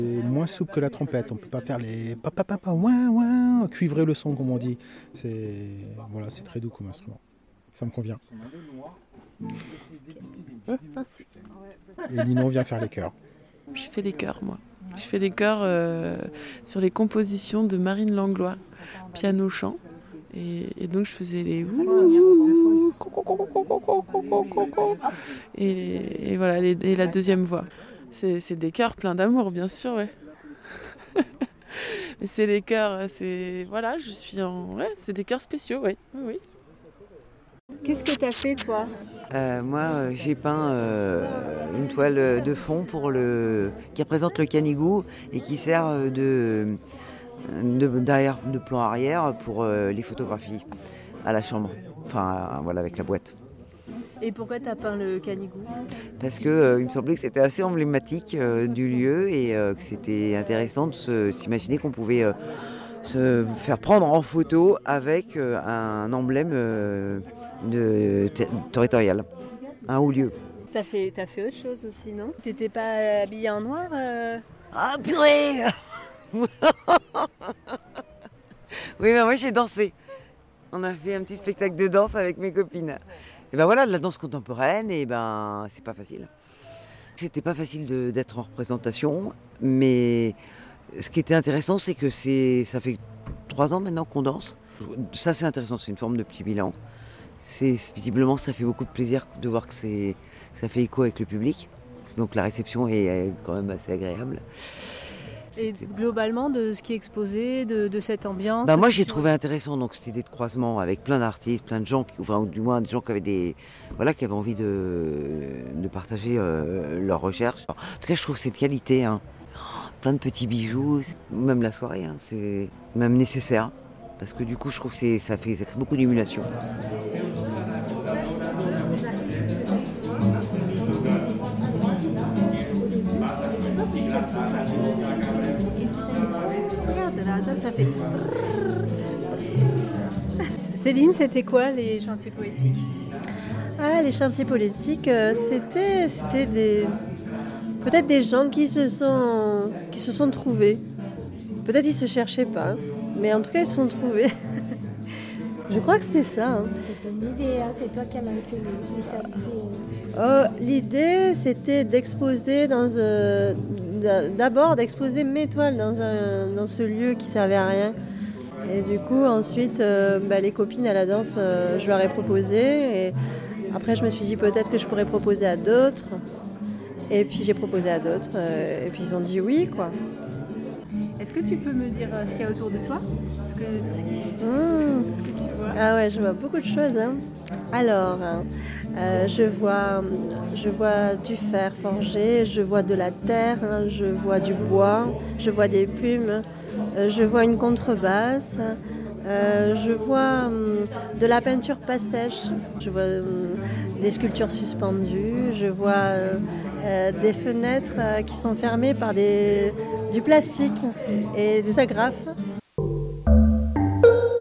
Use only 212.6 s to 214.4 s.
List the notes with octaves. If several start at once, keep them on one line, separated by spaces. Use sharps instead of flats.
G1
D2
G2
A#4